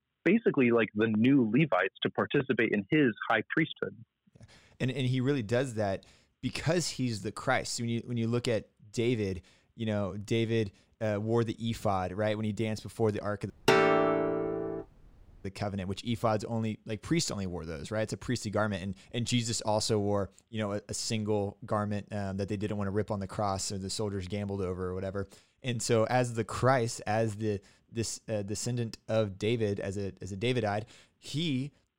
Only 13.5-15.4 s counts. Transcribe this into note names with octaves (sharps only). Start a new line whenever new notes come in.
A2 E3 A#3 D4 G4 A4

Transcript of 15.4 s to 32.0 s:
the Covenant, which ephods only like priests only wore those, right? It's a priestly garment, and and Jesus also wore you know a, a single garment um, that they didn't want to rip on the cross, or the soldiers gambled over or whatever. And so, as the Christ, as the this uh, descendant of David, as a as a Davidite, he